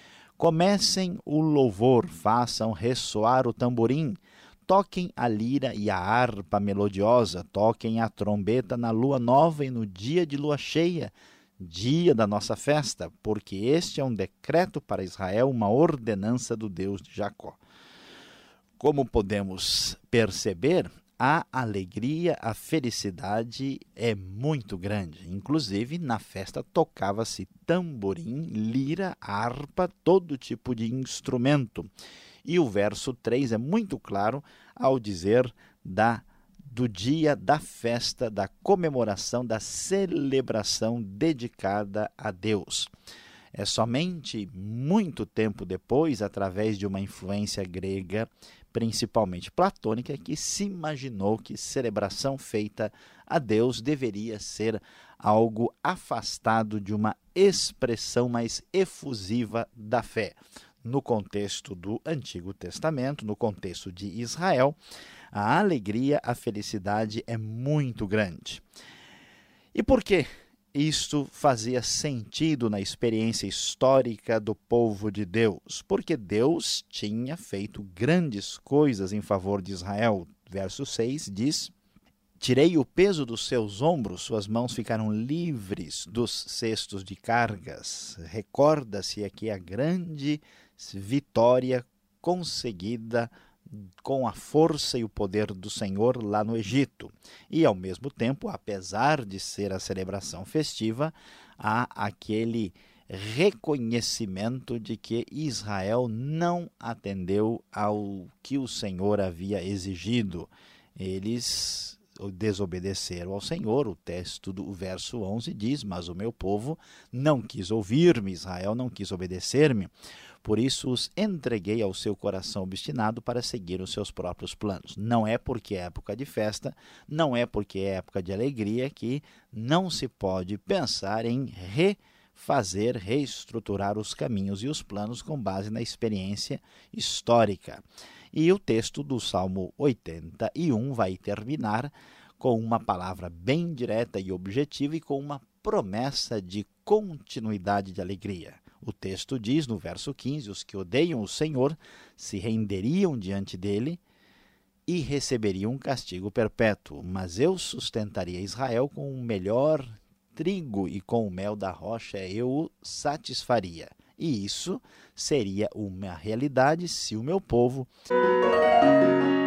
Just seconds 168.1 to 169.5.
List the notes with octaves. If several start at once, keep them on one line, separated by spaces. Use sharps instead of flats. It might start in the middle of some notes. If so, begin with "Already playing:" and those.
Already playing: F#3 B3 B4
F#3
A#3 C#5
D#5
A#3 F#5
F5
C#3 D#5
F#3
C#4